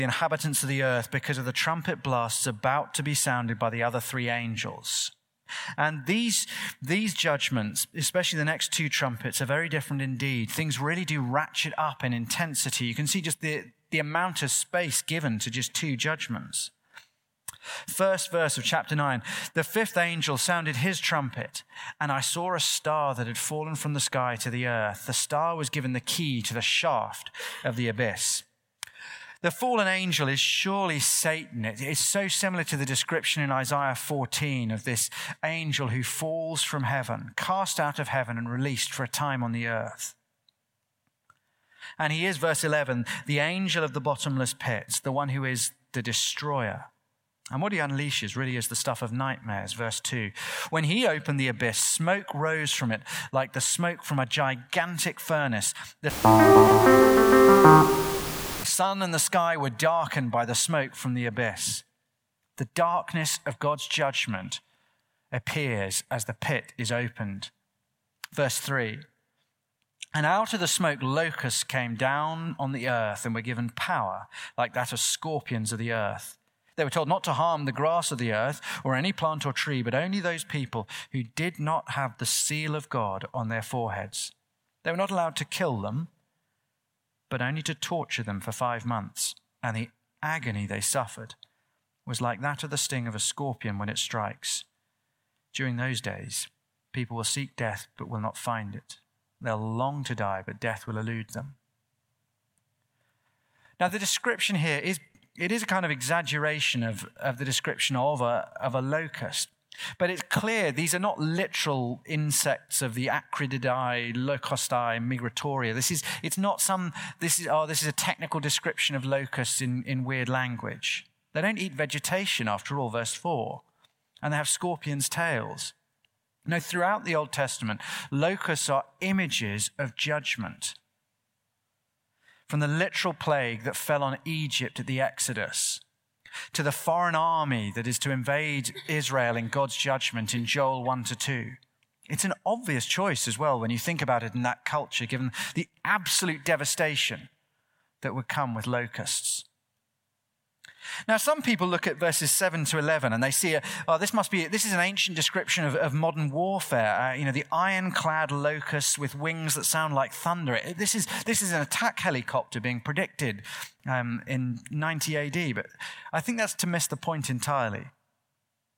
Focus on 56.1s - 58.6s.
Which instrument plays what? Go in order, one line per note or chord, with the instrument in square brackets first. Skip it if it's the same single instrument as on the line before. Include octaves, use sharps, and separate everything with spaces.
[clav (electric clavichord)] A2 [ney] E4
[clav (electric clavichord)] D#4
[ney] G4
[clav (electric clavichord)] A2
[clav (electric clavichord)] A2 [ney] G4
[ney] F#4
[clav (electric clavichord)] C4
[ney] G4
[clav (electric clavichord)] A3
A3
C4
G3
D#3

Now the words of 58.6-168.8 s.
sun and the sky were darkened by the smoke from the abyss. The darkness of God's judgment appears as the pit is opened. Verse 3. And out of the smoke, locusts came down on the earth and were given power like that of scorpions of the earth. They were told not to harm the grass of the earth or any plant or tree, but only those people who did not have the seal of God on their foreheads. They were not allowed to kill them, but only to torture them for five months. And the agony they suffered was like that of the sting of a scorpion when it strikes. During those days, people will seek death but will not find it. They'll long to die, but death will elude them. Now, the description here is it is a kind of exaggeration of, of the description of a, of a locust. But it's clear these are not literal insects of the Acrididae, Locustae, Migratoria. This is, it's not some, this is, oh, this is a technical description of locusts in, in weird language. They don't eat vegetation, after all, verse 4. And they have scorpions' tails. Now, throughout the Old Testament, locusts are images of judgment from the literal plague that fell on Egypt at the Exodus to the foreign army that is to invade Israel in God's judgment in Joel 1 to 2. It's an obvious choice as well when you think about it in that culture, given the absolute devastation that would come with locusts. Now, some people look at verses 7 to 11 and they see, a, oh, this must be, this is an ancient description of, of modern warfare. Uh, you know, the ironclad locusts with wings that sound like thunder. This is, this is an attack helicopter being predicted um, in 90 AD, but I think that's to miss the point entirely.